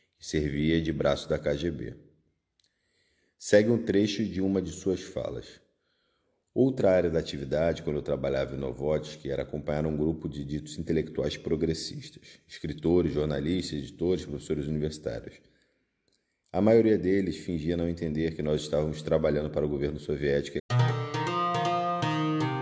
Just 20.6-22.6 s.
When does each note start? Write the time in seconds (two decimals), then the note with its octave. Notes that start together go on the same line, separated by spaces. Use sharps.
20.70 B2
20.79 D#3
20.88 D3
21.14 D#3
21.27 F3
21.54 D#3
21.65 F3
22.02 D#3
22.40 C3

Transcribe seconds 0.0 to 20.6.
que servia de braço da KGB. Segue um trecho de uma de suas falas. Outra área da atividade, quando eu trabalhava em Novotsky, era acompanhar um grupo de ditos intelectuais progressistas, escritores, jornalistas, editores, professores universitários. A maioria deles fingia não entender que nós estávamos trabalhando para o governo soviético e